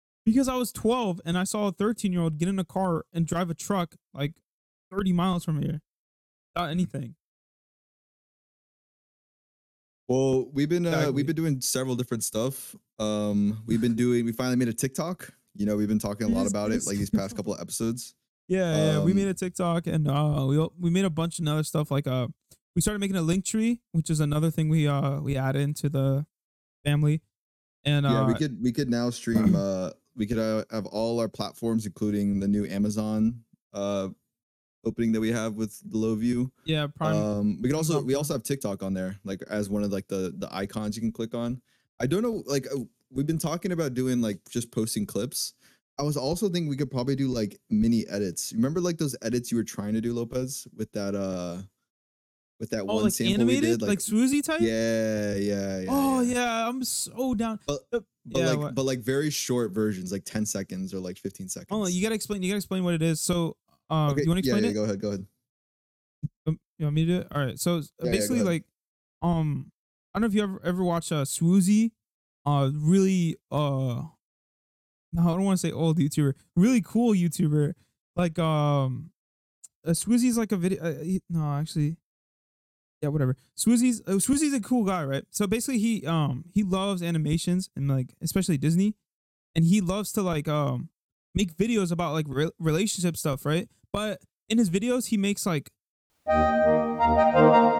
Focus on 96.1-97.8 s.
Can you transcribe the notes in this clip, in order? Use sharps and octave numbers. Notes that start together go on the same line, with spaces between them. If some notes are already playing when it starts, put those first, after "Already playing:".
D#2 D#5 G5
D#3 A#3
D#2 F5 A#5
D#5 G5
D#3 A#3 C5 F5
F5 A#5